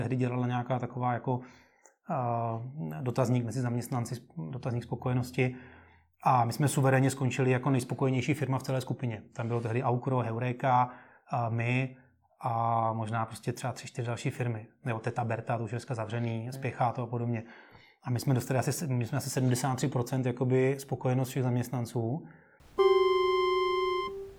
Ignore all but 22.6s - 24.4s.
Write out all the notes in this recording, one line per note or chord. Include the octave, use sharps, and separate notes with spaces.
F#4 G4 C6